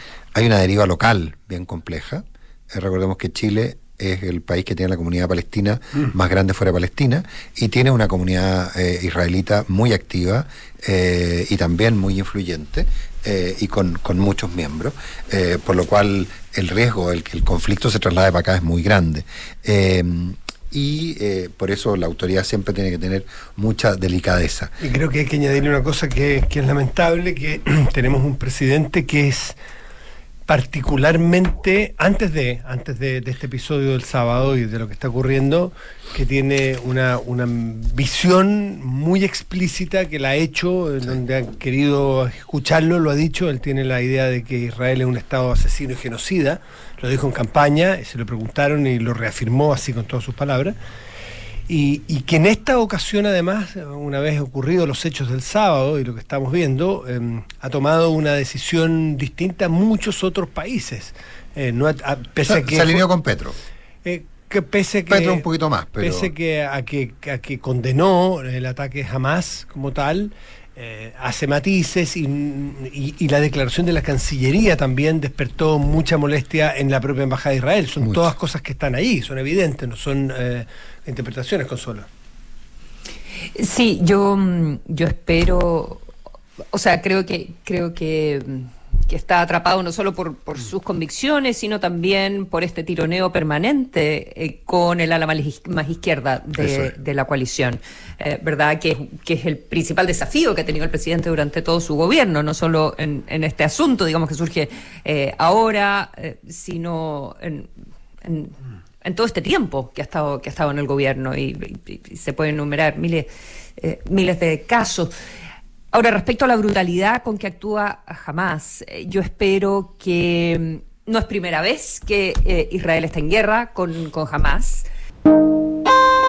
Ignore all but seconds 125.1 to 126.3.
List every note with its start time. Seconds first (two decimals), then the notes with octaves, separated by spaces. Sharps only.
125.26 D#4
125.86 C5